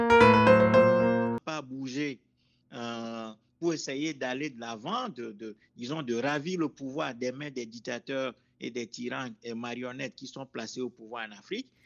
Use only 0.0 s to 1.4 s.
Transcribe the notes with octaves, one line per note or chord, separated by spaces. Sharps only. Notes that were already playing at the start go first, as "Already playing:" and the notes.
Already playing: A#3
A#4
A2 B4
B4
F#3 C5
C5
A#2 C5
A#3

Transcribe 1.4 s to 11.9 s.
pas à bouger euh, pour essayer d'aller de l'avant, disons, de ravir le pouvoir des mains des dictateurs et des tyrans et marionnettes qui sont placés au pouvoir en Afrique,